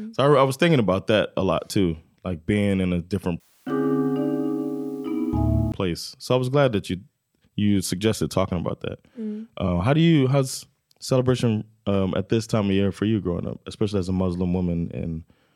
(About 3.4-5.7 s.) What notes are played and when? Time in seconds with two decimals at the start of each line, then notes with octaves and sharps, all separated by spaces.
3.67 D3 C4 C#4 E4 G#4 D6
4.16 D#4 D5
5.05 B3 D#4 E4
5.33 D2 A2 E5 G#5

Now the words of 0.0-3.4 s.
So I, I was thinking about that a lot too, like being in a different